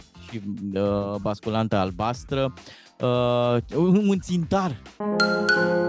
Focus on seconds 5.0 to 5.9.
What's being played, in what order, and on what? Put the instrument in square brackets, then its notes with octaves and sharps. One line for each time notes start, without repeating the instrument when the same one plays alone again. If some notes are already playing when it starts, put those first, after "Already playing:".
Already playing: [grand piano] G#3
F3
[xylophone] F6
[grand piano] G#3
[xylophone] F#6
[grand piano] F3